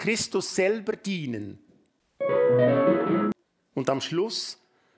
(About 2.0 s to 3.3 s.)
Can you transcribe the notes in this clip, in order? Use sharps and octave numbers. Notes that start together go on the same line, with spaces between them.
C#5
C#2 G#4 B4
B2
D#5
C#4 A4 C#5
F#3 E4 G#4
A4
G#3 E4 G#4